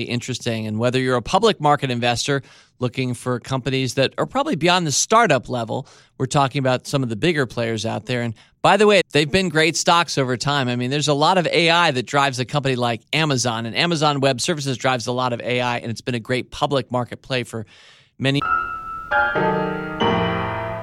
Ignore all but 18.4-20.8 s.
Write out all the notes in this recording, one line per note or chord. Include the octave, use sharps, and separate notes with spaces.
E6 F6
D5 G#5 F6 G6 G#6
D#3 F#3 D#4 G4 A4
F2 A2 G4 A#4 F#7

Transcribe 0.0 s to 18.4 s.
interesting. And whether you're a public market investor looking for companies that are probably beyond the startup level, we're talking about some of the bigger players out there. And by the way, they've been great stocks over time. I mean, there's a lot of AI that drives a company like Amazon, and Amazon Web Services drives a lot of AI, and it's been a great public market play for many